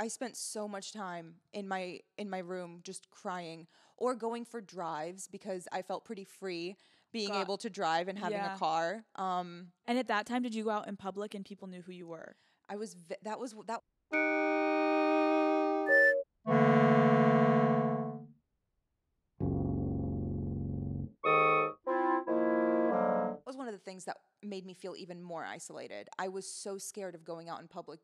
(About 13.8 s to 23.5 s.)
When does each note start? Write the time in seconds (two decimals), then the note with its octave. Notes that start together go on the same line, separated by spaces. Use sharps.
14.13 D#4 G4 F#6 C#7 D7
15.88 A#4 C#5 A6
16.48 D3 E3 A3 A#3
19.40 F#1 C#2
21.24 D#2 G#2 D#3 A4 C#6 D#6
21.87 C4 E4 F4
22.27 D#3 F3 A#3 E4
22.91 G#2 D3 F#3 G3 A#3